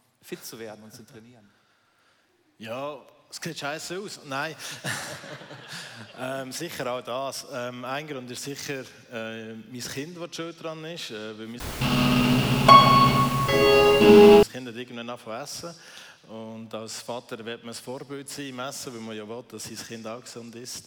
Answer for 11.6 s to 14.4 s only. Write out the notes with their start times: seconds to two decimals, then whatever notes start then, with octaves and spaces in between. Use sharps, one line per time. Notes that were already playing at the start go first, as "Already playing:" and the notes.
11.81 C#2 B2
12.68 C#6
13.49 C3 E3 G#4 C#5 B6
14.01 G2 E3 G#3 A3 D#4 E4 G#4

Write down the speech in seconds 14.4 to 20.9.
Kind hat irgendwann angefangen essen. Und als Vater wird man ein Vorbild sein im Essen, weil man ja will, dass sein Kind auch gesund ist.